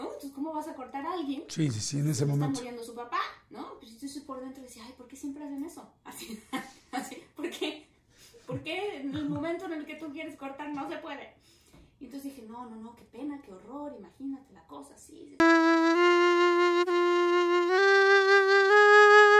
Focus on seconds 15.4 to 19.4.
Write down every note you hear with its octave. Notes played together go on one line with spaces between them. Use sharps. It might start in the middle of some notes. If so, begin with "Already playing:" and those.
Already playing: E4
F4
F#4
F4
F#4
G4
G#4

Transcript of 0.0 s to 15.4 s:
Entonces, ¿cómo vas a cortar a alguien? Sí, sí, sí, en ese se está momento. muriendo su papá, ¿no? Pues entonces por dentro decía, ay, ¿por qué siempre hacen eso? Así, así, ¿por qué? ¿Por qué en el momento en el que tú quieres cortar no se puede? Y entonces dije, no, no, no, qué pena, qué horror, imagínate la cosa, sí, sí,